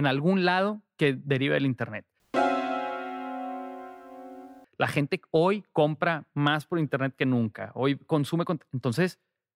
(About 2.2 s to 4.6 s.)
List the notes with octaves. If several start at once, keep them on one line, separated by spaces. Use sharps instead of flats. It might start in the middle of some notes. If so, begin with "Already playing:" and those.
C4 C#4 F#4 E5 F5 G#5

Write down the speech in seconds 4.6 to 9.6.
La gente hoy compra más por Internet que nunca. Hoy consume. Entonces,